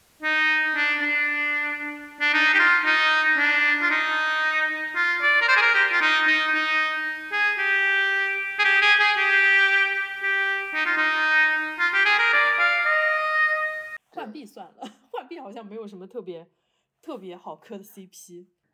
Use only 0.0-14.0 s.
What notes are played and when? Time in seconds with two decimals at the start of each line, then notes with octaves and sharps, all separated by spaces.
0.23 D#4
0.76 D4
1.01 D4
2.21 D4
2.34 D#4
2.54 G4
2.59 F4
2.85 D#4
3.38 D4
3.82 F4
3.91 D#4
4.96 F4
5.22 D5
5.42 A#4
5.48 C5
5.57 G#4
5.62 A#4
5.74 G4
5.93 F4
6.01 D#4
6.27 D#4
6.54 D#4
7.32 G#4
7.59 G4
8.59 G#4
8.65 G4
8.82 G#4
9.00 G#4
9.17 G4
10.23 G4
10.74 D#4
10.86 F4
10.97 D#4
11.79 F4
11.94 G4
12.06 G#4
12.19 A#4
12.33 D5
12.59 F5
12.86 D#5